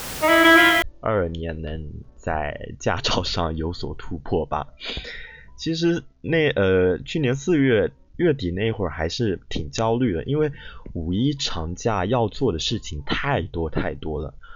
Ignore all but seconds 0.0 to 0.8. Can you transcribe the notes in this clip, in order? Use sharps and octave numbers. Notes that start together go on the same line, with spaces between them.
D#4
E4
E4
F4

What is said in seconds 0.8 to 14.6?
二年能在驾照上有所突破吧。其实那呃，去年四月月底那会儿还是挺焦虑的，因为五一长假要做的事情太多太多了。